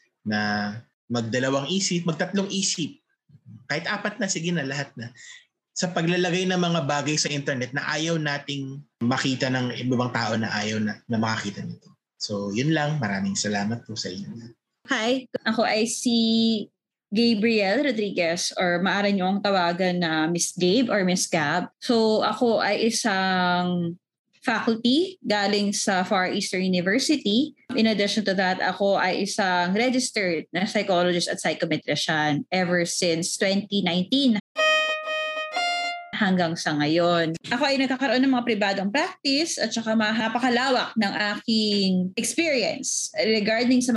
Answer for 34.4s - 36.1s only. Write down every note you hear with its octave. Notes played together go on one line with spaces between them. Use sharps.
D#5
D#5
F5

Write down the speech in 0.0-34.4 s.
na magdalawang isip, magtatlong isip kahit apat na, sige na, lahat na. Sa paglalagay ng mga bagay sa internet na ayaw nating makita ng ibang tao na ayaw na, na makakita nito. So, yun lang. Maraming salamat po sa inyo. Hi, ako ay si Gabriel Rodriguez or maaari niyo ang tawagan na Miss Gabe or Miss Gab. So, ako ay isang faculty galing sa Far Eastern University. In addition to that, ako ay isang registered na psychologist at psychometrician ever since 2019